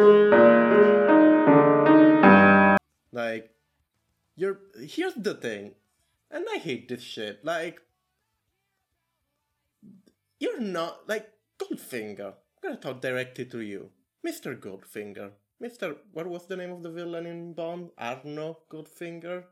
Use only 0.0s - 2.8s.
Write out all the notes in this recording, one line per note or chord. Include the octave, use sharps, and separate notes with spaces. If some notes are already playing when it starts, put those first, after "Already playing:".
Already playing: G#3
A#2
G#3
D#4
D3
D#4
G2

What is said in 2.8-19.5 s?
Like, you're. Here's the thing, and I hate this shit. Like, you're not. Like, Goldfinger. I'm gonna talk directly to you. Mr. Goldfinger. Mr. What was the name of the villain in Bond? Arno Goldfinger?